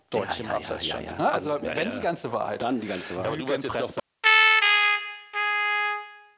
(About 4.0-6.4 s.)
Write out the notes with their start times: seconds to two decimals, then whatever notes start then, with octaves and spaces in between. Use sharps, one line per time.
4.25 A4
4.62 G#4
5.35 G#4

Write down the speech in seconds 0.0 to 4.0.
deutlich Ja, im ja, Abseits ja, stand. ja? Also ja, wenn ja. die ganze Wahrheit. Dann die ganze Aber Wahrheit. du warst jetzt noch Lügenpresse.